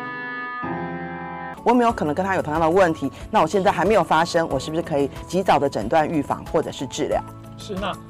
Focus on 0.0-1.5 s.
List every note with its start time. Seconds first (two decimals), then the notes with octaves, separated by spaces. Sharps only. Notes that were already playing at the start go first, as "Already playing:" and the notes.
Already playing: C3 D#3 G#3 B3
0.62 E2 C3 F3 C4